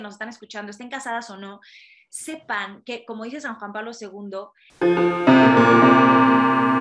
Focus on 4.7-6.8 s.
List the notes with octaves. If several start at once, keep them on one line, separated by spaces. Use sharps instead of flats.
F3
F3
C3
A#2
A#2
A#2
C3